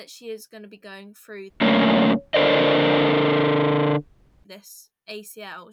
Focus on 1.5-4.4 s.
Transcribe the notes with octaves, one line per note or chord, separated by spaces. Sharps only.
F#2 D3 A3 A#3 C#4
D3 A4 A#4 C5 D5 D#5